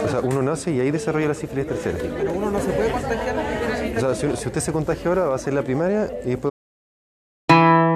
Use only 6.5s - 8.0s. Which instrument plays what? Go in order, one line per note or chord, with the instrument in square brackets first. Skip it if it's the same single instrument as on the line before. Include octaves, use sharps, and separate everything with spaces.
[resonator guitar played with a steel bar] E3